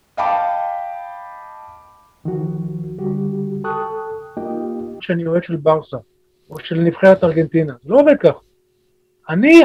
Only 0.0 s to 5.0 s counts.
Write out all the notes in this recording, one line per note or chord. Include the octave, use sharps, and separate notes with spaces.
D#5 F5 G5 A5 B5 D6
C2 D#3 F3 F#4
D3 G3 F#4 G4
A4 G5 A5 C#6 D#6 F#6
A#3 D#4 F4 G4 D#5 G5